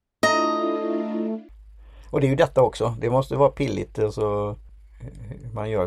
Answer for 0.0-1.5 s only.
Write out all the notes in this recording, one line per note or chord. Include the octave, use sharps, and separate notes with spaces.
A3 D4 E4 F4 D#5 A#5